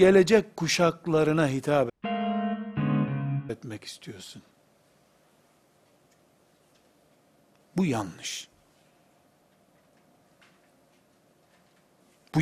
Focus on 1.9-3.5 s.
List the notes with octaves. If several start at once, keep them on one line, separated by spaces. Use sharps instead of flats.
G#3 A3 A#4 F5
D3 G#3 B3 C#4
C#3